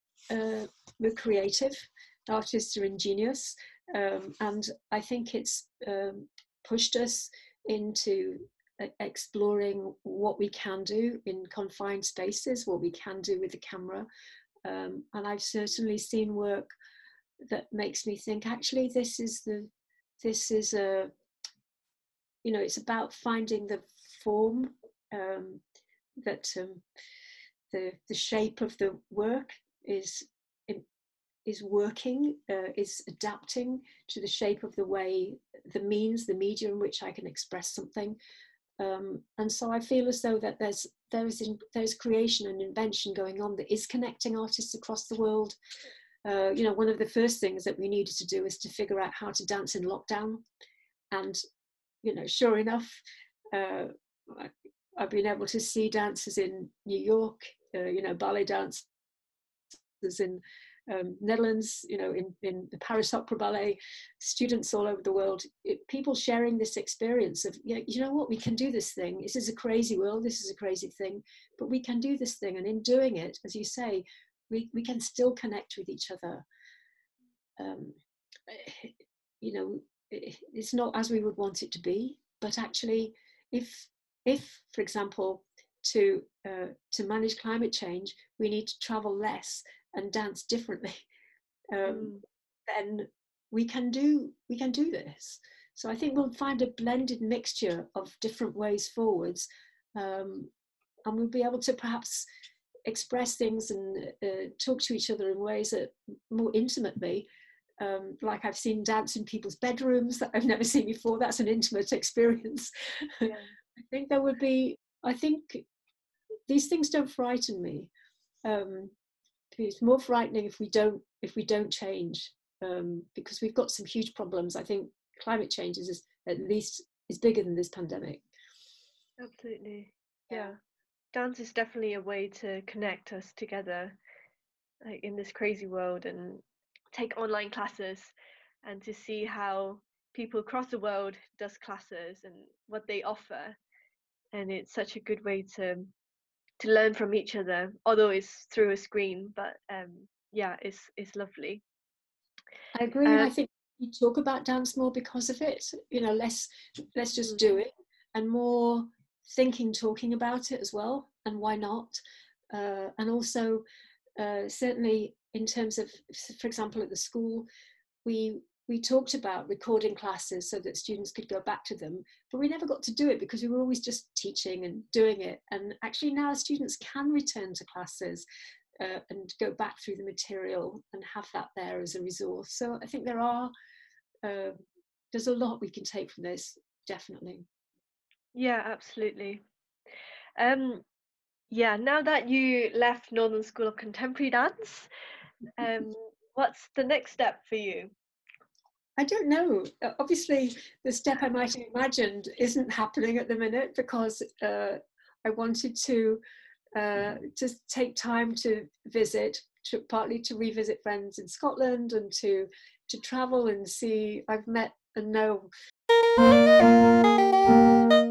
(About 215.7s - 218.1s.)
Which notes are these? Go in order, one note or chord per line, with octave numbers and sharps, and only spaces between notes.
A#4
A#4
A#3 C5
D5
D#5
A#3 F4
G#4
G4
G4
A#3
D#5